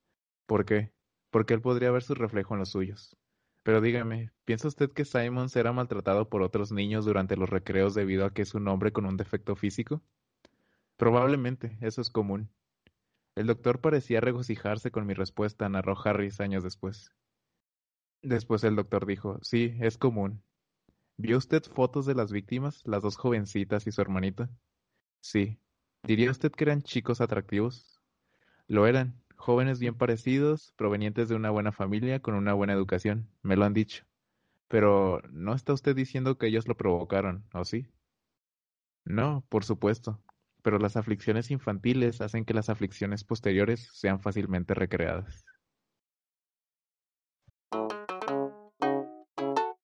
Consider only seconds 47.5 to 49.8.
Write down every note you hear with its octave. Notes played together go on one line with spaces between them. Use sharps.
A2 F#3
G#3
F#3
A3
C#3 G#3
C#3 D#4 F#4
C#3 E4 G#4
F#4 A4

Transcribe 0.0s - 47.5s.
¿Por qué? Porque él podría ver su reflejo en los suyos. Pero dígame, ¿piensa usted que Simons era maltratado por otros niños durante los recreos debido a que es un hombre con un defecto físico? Probablemente, eso es común. El doctor parecía regocijarse con mi respuesta, narró Harris años después. Después el doctor dijo, sí, es común. ¿Vio usted fotos de las víctimas, las dos jovencitas y su hermanita? Sí. ¿Diría usted que eran chicos atractivos? Lo eran, jóvenes bien parecidos, provenientes de una buena familia, con una buena educación, me lo han dicho. Pero ¿no está usted diciendo que ellos lo provocaron, o sí? No, por supuesto, pero las aflicciones infantiles hacen que las aflicciones posteriores sean fácilmente recreadas.